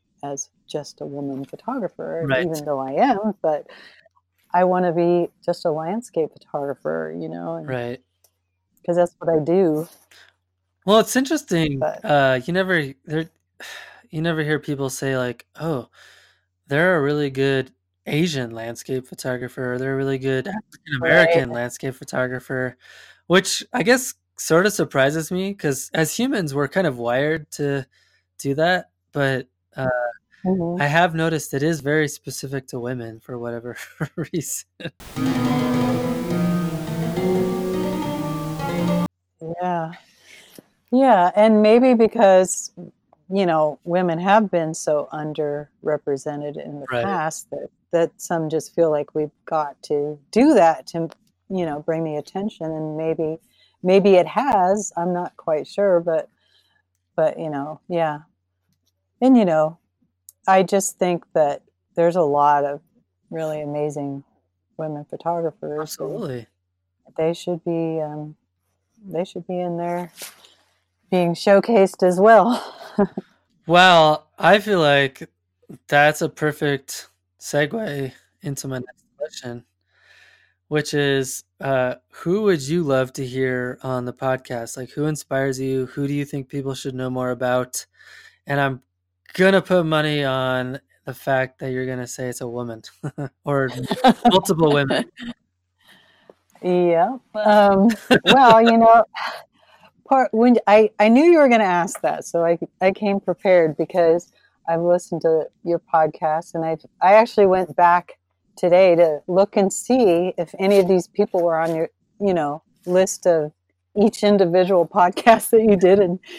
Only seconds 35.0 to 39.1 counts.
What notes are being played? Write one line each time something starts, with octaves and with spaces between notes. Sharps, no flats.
D#3 C4
E3
D#3 B3
D3
D#3
E3
F3
E3
A#3
F3
D#3
F3
E3
D#3
E3 A3
A#3
F3
F#3 C4
A#3
F#3
D#4
D4
D#4
D#3 D4
F3 C#4
C4
D#4
D4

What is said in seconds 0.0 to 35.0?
as just a woman photographer Right. even though i am but i want to be just a landscape photographer you know and right. because that's what i do Well, it's interesting. But- Uh, you never there, you never hear people say like, "Oh, they're a really good Asian landscape photographer," or "They're a really good African American landscape photographer," which I guess sort of surprises me because as humans we're kind of wired to do that, but uh, Mhm. I have noticed it is very specific to women for whatever reason.